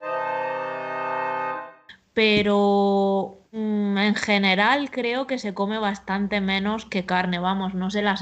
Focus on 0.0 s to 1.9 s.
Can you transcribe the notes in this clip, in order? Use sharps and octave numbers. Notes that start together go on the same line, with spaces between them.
C3 E3 D#4 C5 D#5 A5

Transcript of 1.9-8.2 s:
pero en general creo que se come bastante menos que carne, vamos, no sé las